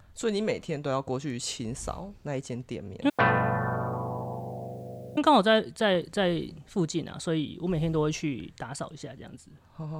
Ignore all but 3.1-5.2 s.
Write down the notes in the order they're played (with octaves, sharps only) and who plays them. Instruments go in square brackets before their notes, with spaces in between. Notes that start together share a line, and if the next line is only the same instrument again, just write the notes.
[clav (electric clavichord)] B1 G2 B2 F3 A3